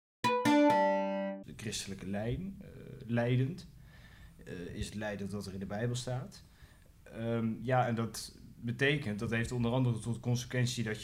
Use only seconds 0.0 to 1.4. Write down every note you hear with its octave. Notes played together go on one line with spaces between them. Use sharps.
B4
D4
G3